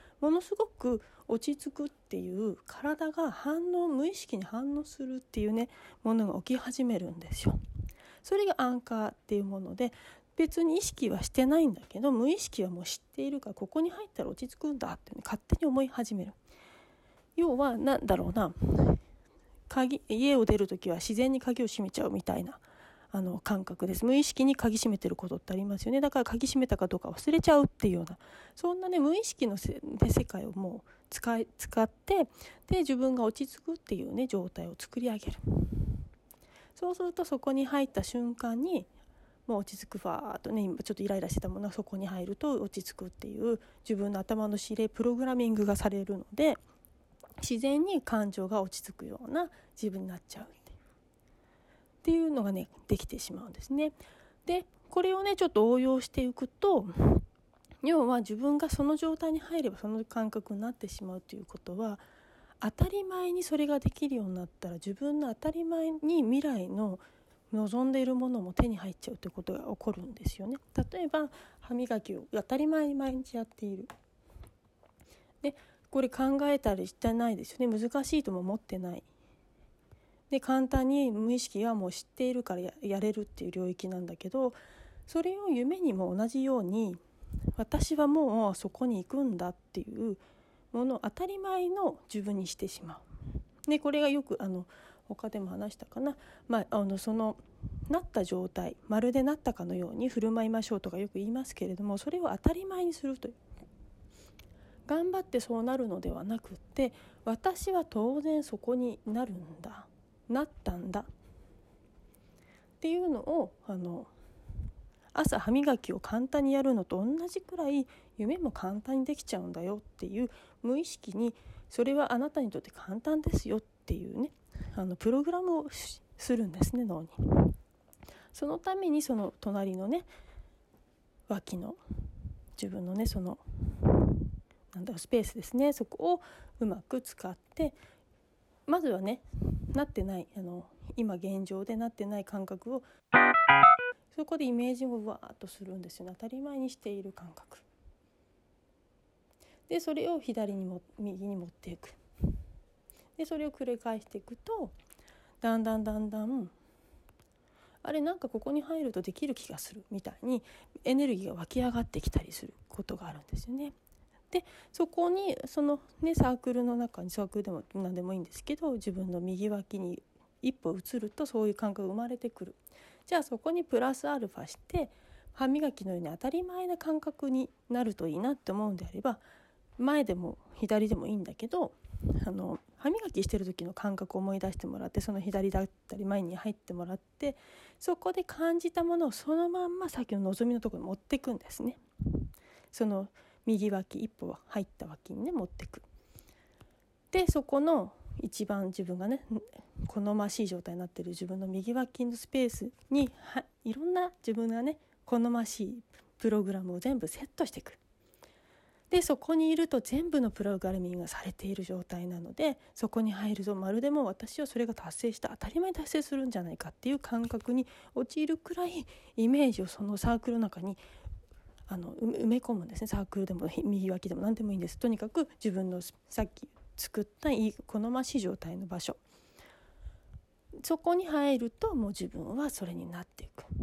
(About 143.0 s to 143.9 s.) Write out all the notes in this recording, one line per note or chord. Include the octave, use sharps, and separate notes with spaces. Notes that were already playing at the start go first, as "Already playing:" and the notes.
B3 D4 F4 G4 D#5
E5
C#3 G#4 F5 G5 B5
F5 F#5 D#6 E6
B4